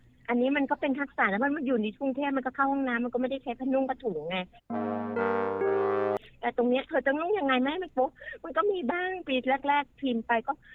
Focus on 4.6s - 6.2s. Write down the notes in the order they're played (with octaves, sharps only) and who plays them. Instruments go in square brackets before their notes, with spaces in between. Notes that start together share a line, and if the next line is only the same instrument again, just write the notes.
[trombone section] G#2 [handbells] A#3
[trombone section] G2 [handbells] A#4
[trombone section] G#2 [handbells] G4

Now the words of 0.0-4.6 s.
อันนี้มันก็เป็นทักษะแล้วมันอยู่ในกรุงเทพมันก็เข้าห้องน้ำมันก็ไม่ได้ใช้ผ้านุ่งผ้าถุงไง